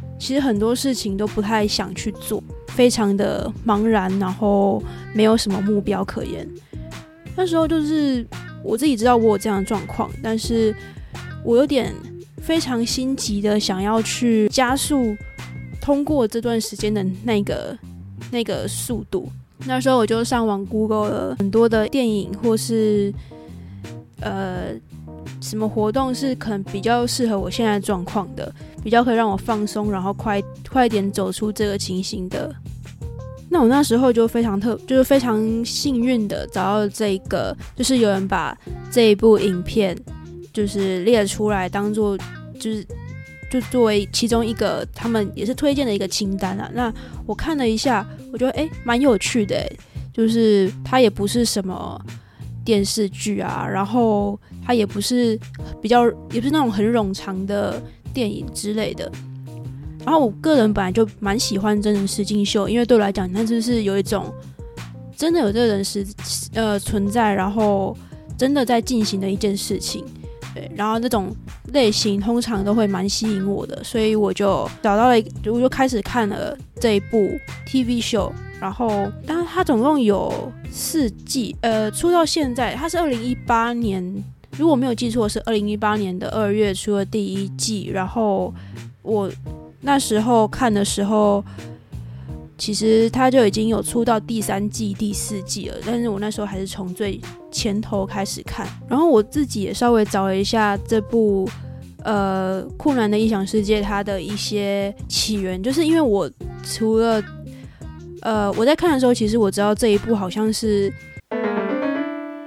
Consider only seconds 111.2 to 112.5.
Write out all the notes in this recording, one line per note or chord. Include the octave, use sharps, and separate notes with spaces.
A3 B3
G#3 A#3
G3 A3
C4 D4
C#4 D#4
D4 E4